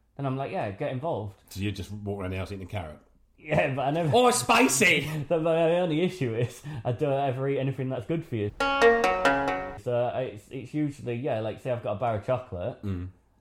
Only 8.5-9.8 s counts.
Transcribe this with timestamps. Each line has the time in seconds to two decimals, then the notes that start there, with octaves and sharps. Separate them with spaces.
8.60 C#4
8.82 A#3
9.04 F#3
9.25 C#3
9.48 F#3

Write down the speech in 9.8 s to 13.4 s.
So uh, it's it's usually yeah, like say I've got a bar of chocolate, mm.